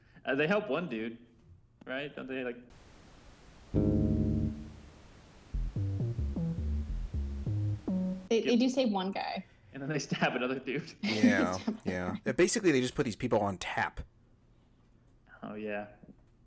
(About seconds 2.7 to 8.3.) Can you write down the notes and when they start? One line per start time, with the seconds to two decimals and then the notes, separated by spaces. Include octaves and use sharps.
3.74 G#1 D2 G#2
5.54 E1
5.76 G2
6.00 A#2
6.18 C#2
6.36 E3
6.58 D2
6.89 E1
7.14 C#2
7.46 G#2
7.88 F#3